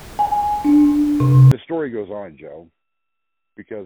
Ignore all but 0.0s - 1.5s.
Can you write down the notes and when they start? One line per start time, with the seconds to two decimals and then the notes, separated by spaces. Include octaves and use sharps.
0.19 G#5
0.65 D4
1.20 C3